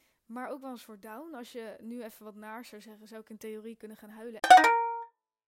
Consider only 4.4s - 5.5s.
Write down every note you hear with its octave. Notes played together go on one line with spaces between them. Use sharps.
G5
F#5
D#4
A#4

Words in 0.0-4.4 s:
Maar ook wel een soort down. Als je nu even wat naar zou zeggen, zou ik in theorie kunnen gaan huilen.